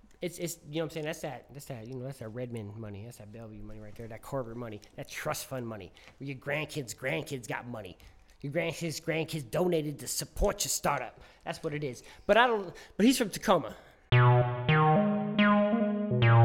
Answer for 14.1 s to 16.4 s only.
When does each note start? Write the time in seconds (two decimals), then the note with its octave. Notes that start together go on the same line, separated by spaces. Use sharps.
14.12 B2
14.69 D#3
14.96 G#3
15.39 G#3
15.72 A#3
15.80 G#3
16.11 B2
16.22 A#2